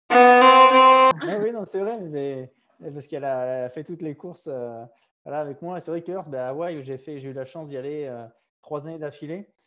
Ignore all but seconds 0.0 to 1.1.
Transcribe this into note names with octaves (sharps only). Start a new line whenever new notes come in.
B3
C4
C4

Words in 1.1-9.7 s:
ah oui, non, c'est vrai, mais, parce qu'elle a, fait toutes les courses euh, voilà, avec moi. C'est vrai que Earth, ben, à Hawaï, j'ai, fait, j'ai eu la chance d'y aller euh, trois années d'affilée.